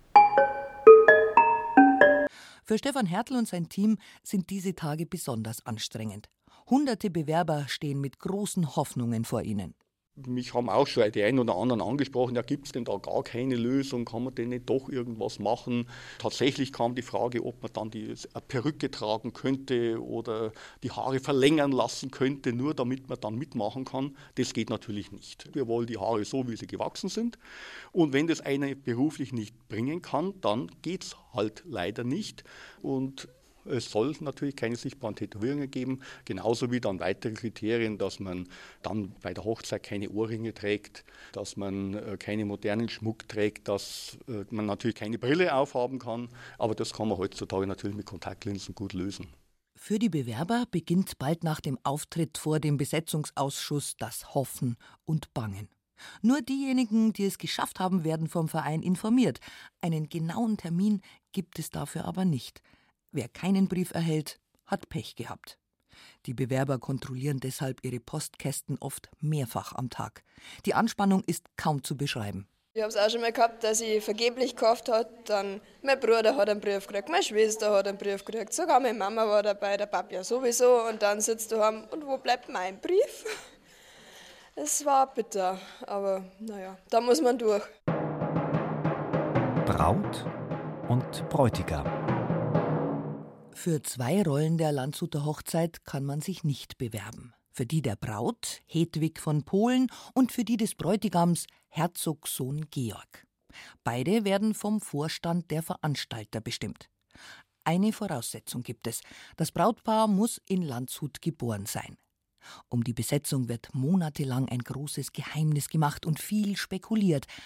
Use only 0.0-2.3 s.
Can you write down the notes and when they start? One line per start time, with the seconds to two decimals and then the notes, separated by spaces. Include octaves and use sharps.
0.16 G#5
0.38 C#5
0.87 A4
1.08 D#5
1.37 A#5
1.77 C#4
2.01 D5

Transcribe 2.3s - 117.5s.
Für Stefan Hertel und sein Team sind diese Tage besonders anstrengend. Hunderte Bewerber stehen mit großen Hoffnungen vor ihnen mich haben auch schon die einen oder anderen angesprochen, ja, gibt es denn da gar keine Lösung, kann man denn nicht doch irgendwas machen? Tatsächlich kam die Frage, ob man dann die Perücke tragen könnte oder die Haare verlängern lassen könnte, nur damit man dann mitmachen kann. Das geht natürlich nicht. Wir wollen die Haare so, wie sie gewachsen sind. Und wenn das einer beruflich nicht bringen kann, dann geht es halt leider nicht. Und es soll natürlich keine sichtbaren Tätowierungen geben, genauso wie dann weitere Kriterien, dass man dann bei der Hochzeit keine Ohrringe trägt, dass man äh, keinen modernen Schmuck trägt, dass äh, man natürlich keine Brille aufhaben kann. Aber das kann man heutzutage natürlich mit Kontaktlinsen gut lösen. Für die Bewerber beginnt bald nach dem Auftritt vor dem Besetzungsausschuss das Hoffen und Bangen. Nur diejenigen, die es geschafft haben, werden vom Verein informiert. Einen genauen Termin gibt es dafür aber nicht. Wer keinen Brief erhält, hat Pech gehabt. Die Bewerber kontrollieren deshalb ihre Postkästen oft mehrfach am Tag. Die Anspannung ist kaum zu beschreiben. Ich habe es auch schon mal gehabt, dass ich vergeblich gekauft habe. Dann mein Bruder hat einen Brief gekriegt, meine Schwester hat einen Brief gekriegt, sogar meine Mama war dabei, der Papa ja sowieso. Und dann sitzt du heim und wo bleibt mein Brief? Es war bitter, aber naja, da muss man durch. Braut und Bräutigam. Für zwei Rollen der Landshuter Hochzeit kann man sich nicht bewerben. Für die der Braut, Hedwig von Polen, und für die des Bräutigams, Herzogssohn Georg. Beide werden vom Vorstand der Veranstalter bestimmt. Eine Voraussetzung gibt es. Das Brautpaar muss in Landshut geboren sein. Um die Besetzung wird monatelang ein großes Geheimnis gemacht und viel spekuliert.